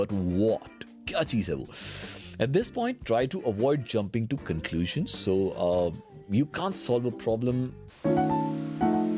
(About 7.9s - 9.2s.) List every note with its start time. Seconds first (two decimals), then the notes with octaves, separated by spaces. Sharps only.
8.04 D#3 A3 C#4 F4 C#5
8.17 F#5
8.30 A5
8.81 F3 A3 D#4 F#5
8.93 F#5